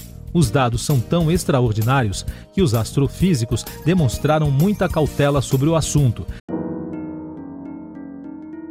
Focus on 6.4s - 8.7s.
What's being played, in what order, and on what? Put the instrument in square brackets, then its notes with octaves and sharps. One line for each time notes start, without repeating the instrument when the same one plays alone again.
[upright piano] F#1 E2 D#3 F#3 B3 [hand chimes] E4
[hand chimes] D#4
C#4
D#4
C#4
D#4
D#4
E4